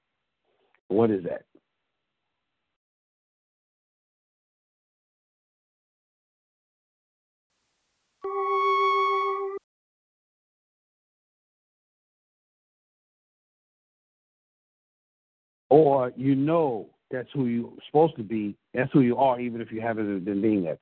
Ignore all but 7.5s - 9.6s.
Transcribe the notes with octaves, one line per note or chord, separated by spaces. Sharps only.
G4 C#6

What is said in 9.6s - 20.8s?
Or you know that's who you're supposed to be. That's who you are, even if you haven't been being that